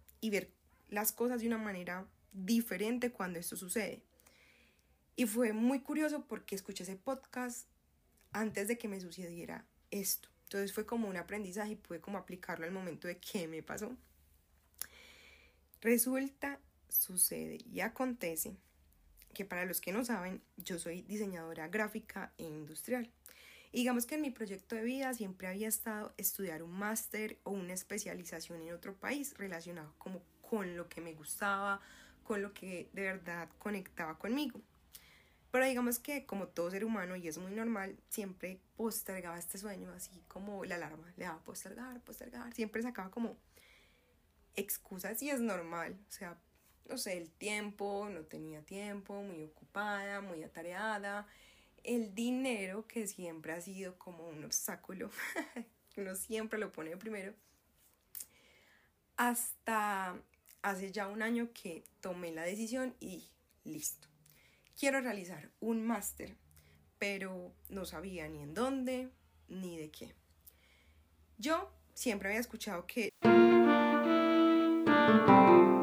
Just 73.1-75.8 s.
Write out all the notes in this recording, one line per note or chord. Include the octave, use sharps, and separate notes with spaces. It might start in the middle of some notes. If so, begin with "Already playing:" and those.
A#3 F4
D4
E4
A#3 D4
A3
G3 C4
F3